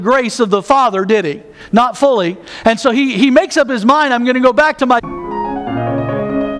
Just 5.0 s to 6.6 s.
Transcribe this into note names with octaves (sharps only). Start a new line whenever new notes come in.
F3 C#6
B5
G#3
A#5
C#4 G#5
F#5
A#2 F5
D#5
C#3 C#5
D#5
G#3 C#5
D#5
C#4 D#5
D#5